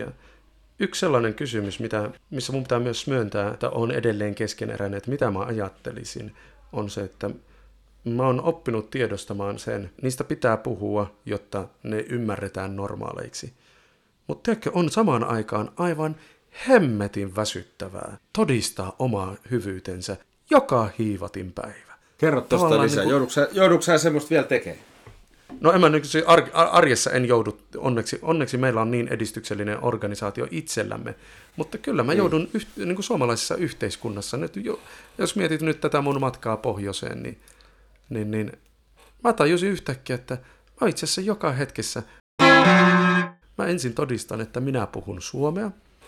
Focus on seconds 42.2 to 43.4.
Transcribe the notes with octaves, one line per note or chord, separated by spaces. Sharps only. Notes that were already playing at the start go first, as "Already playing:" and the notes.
D#3 C4 E4
A#2 F3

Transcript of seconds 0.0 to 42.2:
Ja Yksi sellainen kysymys, mitä, missä mun pitää myös myöntää, että on edelleen keskeneräinen, että mitä mä ajattelisin, on se, että mä oon oppinut tiedostamaan sen. Niistä pitää puhua, jotta ne ymmärretään normaaleiksi. Mutta tiedätkö, on samaan aikaan aivan hemmetin väsyttävää todistaa omaa hyvyytensä joka hiivatin päivä. Kerro tuosta lisää. Niin kun... Joudutko sä semmoista vielä tekemään? No en mä nyt, ar- arjessa en joudu, onneksi, onneksi meillä on niin edistyksellinen organisaatio itsellämme, mutta kyllä mä niin. joudun yht, niin kuin suomalaisessa yhteiskunnassa, nyt, jo, jos mietit nyt tätä mun matkaa pohjoiseen, niin, niin, niin mä tajusin yhtäkkiä, että mä itse asiassa joka hetkessä,